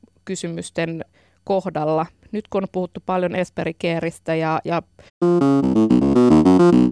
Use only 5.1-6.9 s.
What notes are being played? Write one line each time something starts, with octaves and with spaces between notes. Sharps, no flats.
F3
C#3
C2
A2
B1
C#2
B2
D#2
F#2
F3
B1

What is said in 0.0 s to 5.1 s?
kysymysten kohdalla. Nyt kun on puhuttu paljon Esperi Keeristä ja, ja